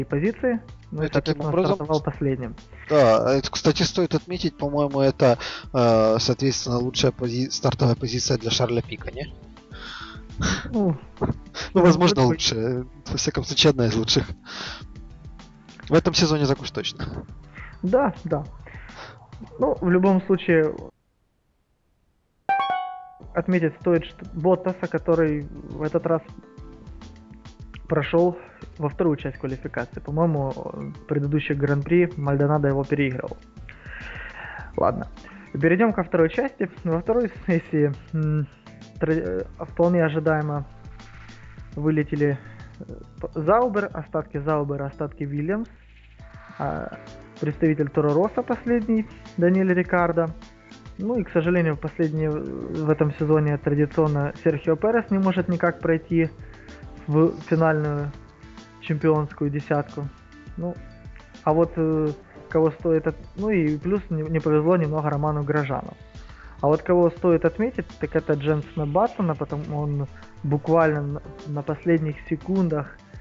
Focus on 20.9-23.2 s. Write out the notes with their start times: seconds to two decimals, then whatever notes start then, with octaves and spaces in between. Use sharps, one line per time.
22.49 G5
22.60 C#6
22.70 F#5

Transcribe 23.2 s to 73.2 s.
отметить стоит что Боттаса, который в этот раз прошел во вторую часть квалификации. По-моему, предыдущий гран-при Мальдонадо его переигрывал. Ладно. Перейдем ко второй части. Во второй сессии э, вполне ожидаемо вылетели э, Заубер, остатки Заубера, остатки Вильямс, а представитель Торо Росса последний, Даниэль Рикардо. Ну и, к сожалению, последний в этом сезоне традиционно Серхио Перес не может никак пройти в финальную чемпионскую десятку. Ну, а вот э, кого стоит... От... Ну и плюс не, повезло немного Роману Грожану. А вот кого стоит отметить, так это Дженсона Баттона, потому он буквально на, последних секундах